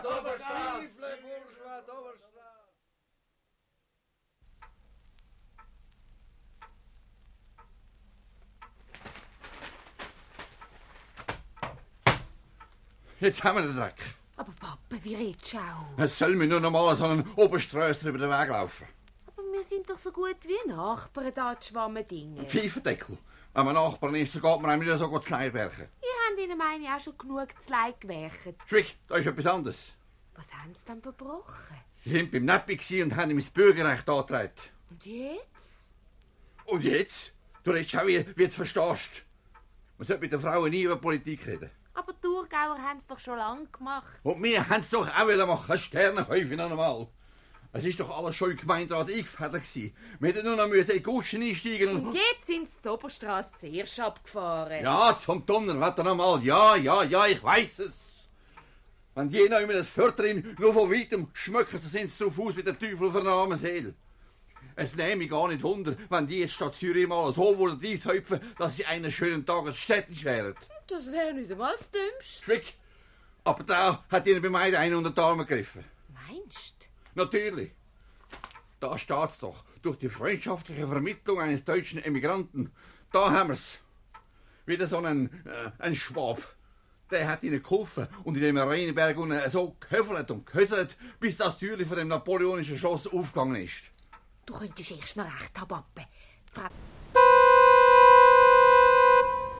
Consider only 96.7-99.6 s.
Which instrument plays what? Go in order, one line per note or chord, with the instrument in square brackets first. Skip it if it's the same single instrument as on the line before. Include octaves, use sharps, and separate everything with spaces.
[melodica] B4 C5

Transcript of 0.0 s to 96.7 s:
d'Oberstraß! Vive le Bourgeois d'Oberstraß! Jetzt haben wir den Dreck. Aber Papa, wie redest du auch? Es soll mir nur noch mal so einen Oberströßler über den Weg laufen. Aber wir sind doch so gut wie Nachbarn da, die schwammen Dinge. Pfeifendeckel. Wenn man Nachbarn ist, dann geht man einem nicht so gut zu Leibwerken. Ihr habt ihnen meine ich, auch schon genug zu Leid gewerkt. Schwieg, da ist etwas anderes. Was haben sie denn verbrochen? Sie sind beim Neppi und haben ihm das Bürgerrecht angetragen. Und jetzt? Und jetzt? Du redest auch, wie, wie du es verstehst. Man sollte mit den Frauen nie über Politik reden. Aber die Thurgauer haben es doch schon lange gemacht. Und wir haben es doch auch wollen machen, ein Sternenhäufchen noch einmal. Es ist doch alles schon im Gemeinderat eingefädelt gewesen. Wir hätten nur noch müssen in die Gutschen einsteigen und... Und jetzt sind sie die Oberstrasse zuerst abgefahren. Ja, zum Donnerwetter noch mal. Ja, ja, ja, ich weiß es. Wenn die noch immer das Förderin nur von weitem schmöcken, dann sind sie drauf aus wie der Teufel vernahmen Seele. Es nehme mich gar nicht wunder, wenn die jetzt statt Zürich mal so würden dies häupfen, dass sie eines schönen Tages städtisch wären. Das wäre nicht einmal das Dümmste. Schwick. Aber da hat ihnen bei mir einen unter die Arme gegriffen. Meinst Natürlich. Da steht's doch. Durch die freundschaftliche Vermittlung eines deutschen Emigranten. Da haben wir's. Wieder so ein, äh, ein Schwab. Der hat ihnen geholfen und in dem Rheinberg unten so gehöfelt und gehöselt, bis das Türli von dem napoleonischen Schoss aufgegangen ist. Du könntest erst noch recht haben, Pappe. Frau